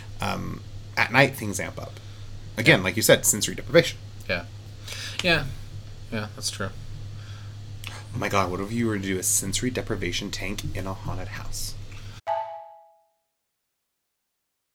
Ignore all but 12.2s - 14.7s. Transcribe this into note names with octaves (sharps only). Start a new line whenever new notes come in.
E5 G#5 A5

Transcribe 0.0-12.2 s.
um, at night things amp up. Again, like you said, sensory deprivation. Yeah. Yeah. Yeah, that's true. Oh my god, what if you were to do a sensory deprivation tank in a haunted house?